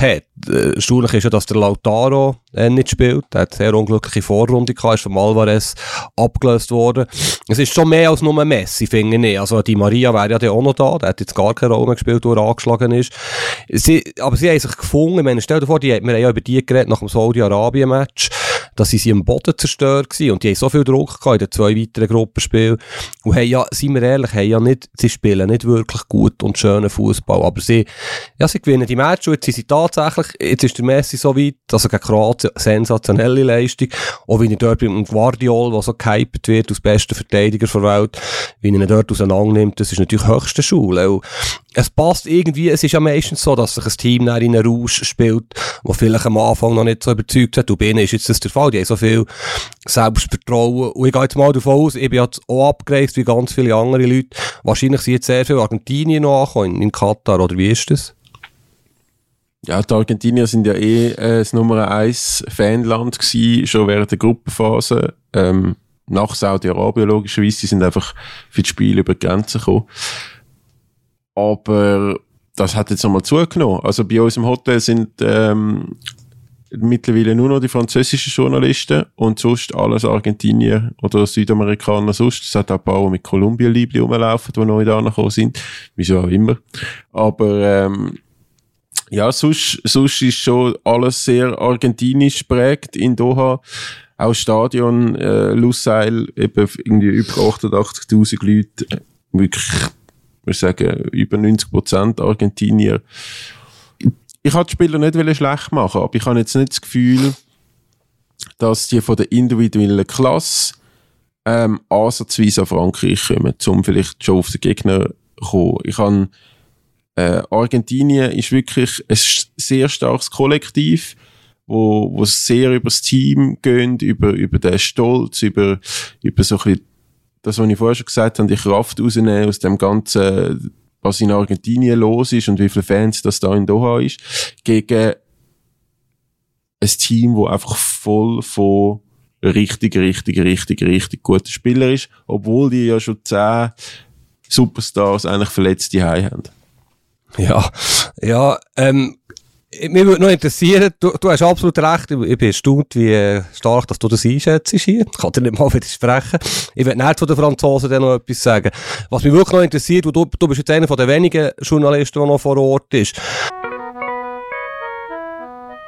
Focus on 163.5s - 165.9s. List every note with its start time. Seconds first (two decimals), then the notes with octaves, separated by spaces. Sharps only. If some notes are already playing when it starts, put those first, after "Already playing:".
Already playing: F#4
163.64 B3 A#4
163.72 B4
163.79 A#4
163.94 B3
164.02 C#5
164.08 B4
164.22 B4
164.52 C#5 D#5
164.81 A#4
165.10 E4
165.40 B3
165.69 D#5